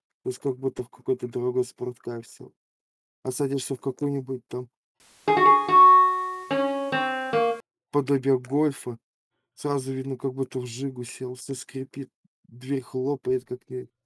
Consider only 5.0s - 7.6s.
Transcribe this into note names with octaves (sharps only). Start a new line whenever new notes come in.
G#4
F#4
G#4
F#4
C#4
C4
A#3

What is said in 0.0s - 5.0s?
То есть как будто в какой-то дорогой спорткар все. А садишься в какой-нибудь там